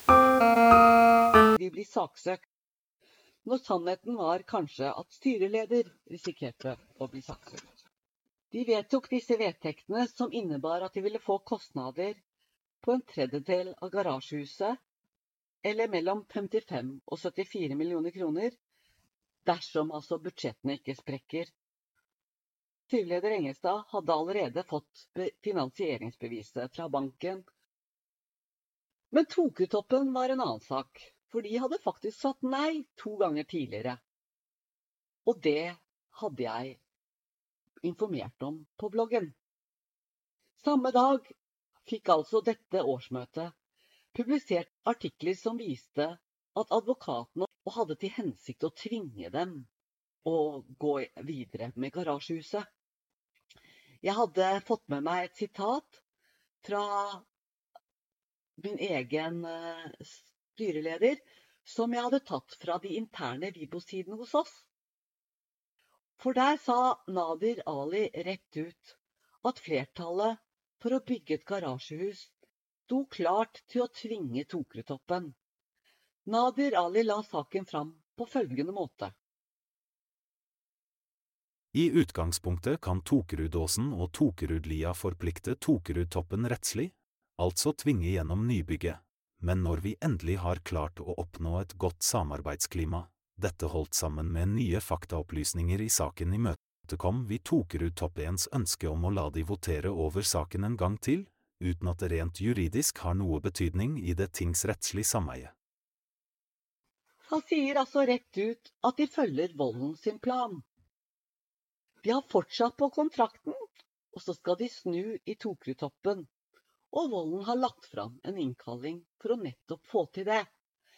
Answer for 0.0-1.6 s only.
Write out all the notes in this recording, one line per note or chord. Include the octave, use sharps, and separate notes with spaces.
C4 D6
A#3
A#3
D#6
A3 D6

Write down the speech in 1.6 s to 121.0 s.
de bli saksøkt når sannheten var kanskje at styreleder risikerte å bli saksøkt. De vedtok disse vedtektene som innebar at de ville få kostnader på en tredjedel av garasjehuset, eller mellom 55 og 74 millioner kroner, dersom altså budsjettene ikke sprekker. Styreleder Engestad hadde allerede fått finansieringsbeviset fra banken. Men Tokutoppen var en annen sak. For de hadde faktisk sagt nei to ganger tidligere. Og det hadde jeg informert om på bloggen. Samme dag fikk altså dette årsmøtet publisert artikler som viste at advokatene hadde til hensikt å tvinge dem å gå videre med garasjehuset. Jeg hadde fått med meg et sitat fra min egen eh, styreleder som jeg hadde tatt fra de interne Vibo-sidene hos oss. For der sa Nadir Ali rett ut at flertallet for å bygge et garasjehus sto klart til å tvinge Tokerudtoppen. Nadir Ali la saken fram på følgende måte. I utgangspunktet kan Tokerudåsen og Tokerudlia forplikte Tokerudtoppen rettslig, altså tvinge gjennom nybygget men når vi endelig har klart å oppnå et godt samarbeidsklima, dette holdt sammen med nye faktaopplysninger i saken i vi kom vi 1s ønske om å la de votere over saken en gang til, uten at det rent juridisk har noe betydning i det tingsrettslige sameiet. Han sier altså rett ut at de følger Volden sin plan. De har fortsatt på kontrakten, og så skal de snu i Tokerudtoppen og Volden har lagt fram en innkalling for å nettopp få til det.